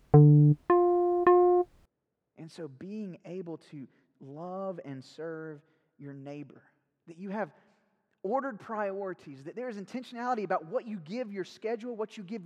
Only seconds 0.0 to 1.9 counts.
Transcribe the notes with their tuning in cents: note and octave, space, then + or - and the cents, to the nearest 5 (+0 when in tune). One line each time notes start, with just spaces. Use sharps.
D3 +15
F4 +15
F4 +35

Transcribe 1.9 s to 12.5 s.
And so being able to love and serve your neighbor, that you have ordered priorities, that there is intentionality about what you give your schedule, what you give